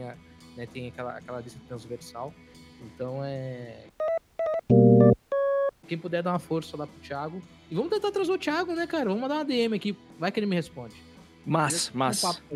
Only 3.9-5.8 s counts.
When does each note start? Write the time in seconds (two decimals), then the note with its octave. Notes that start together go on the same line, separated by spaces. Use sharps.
4.00 D#5
4.08 E5
4.39 E5
4.46 D#5
4.54 E5
4.70 B2 G3 A#3
5.01 D5
5.32 C#5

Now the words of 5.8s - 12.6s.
Quem puder dar uma força lá pro Thiago. E vamos tentar trazer o Thiago, né, cara? Vamos mandar uma DM aqui. Vai que ele me responde. Um com